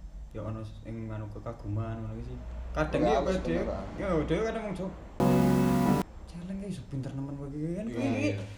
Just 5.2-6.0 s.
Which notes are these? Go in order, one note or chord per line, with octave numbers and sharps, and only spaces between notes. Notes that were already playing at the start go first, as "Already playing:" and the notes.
Already playing: C#2 C#3 F#3 B3
D3 G3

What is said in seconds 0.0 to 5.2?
ya ono sing anu kekaguman ngono sih. Kadang Ya, dia beneran. ya dia kadang ngomong